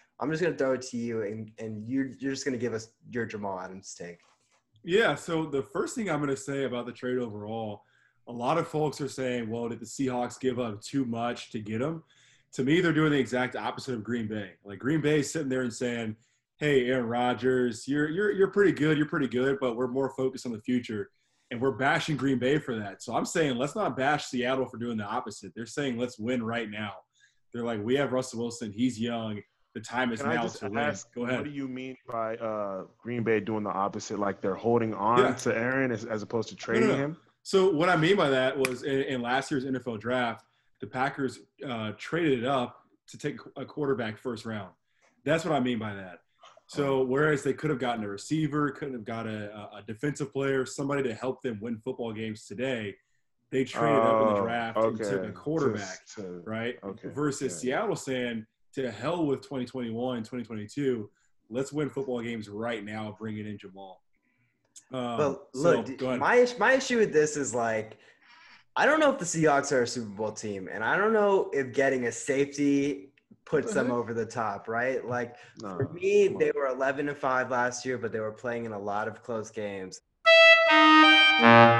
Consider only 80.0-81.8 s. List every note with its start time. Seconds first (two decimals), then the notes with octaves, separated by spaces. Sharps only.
80.26 E5
80.68 D#4
81.03 G5
81.41 A#2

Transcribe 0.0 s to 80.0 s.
I'm just gonna throw it to you, and and you're you're just gonna give us your Jamal Adams take. Yeah. So the first thing I'm going to say about the trade overall, a lot of folks are saying, "Well, did the Seahawks give up too much to get him?" To me, they're doing the exact opposite of Green Bay. Like Green Bay is sitting there and saying, "Hey, Aaron Rodgers, you're you're you're pretty good. You're pretty good, but we're more focused on the future." And we're bashing Green Bay for that. So I'm saying let's not bash Seattle for doing the opposite. They're saying let's win right now. They're like, we have Russell Wilson. He's young. The time is Can I now just to win. ask, Go what do you mean by uh, Green Bay doing the opposite? Like they're holding on Yeah. to Aaron as, as opposed to trading no. him? So what I mean by that was in, in last year's NFL draft, the Packers uh, traded it up to take a quarterback first round. That's what I mean by that. So whereas they could have gotten a receiver, couldn't have got a, a defensive player, somebody to help them win football games today, they traded up in the Oh, draft and took a quarterback, To- to- right? okay, Versus yeah. Seattle saying to hell with 2021, 2022, let's win football games right now, Bring it in Jamal. Um, But look, go ahead. my my issue with this is like, I don't know if the Seahawks are a Super Bowl team, and I don't know if getting a safety puts them over the top, right? Like No, for me, they were 11 and five last year, but they were playing in a lot of close games.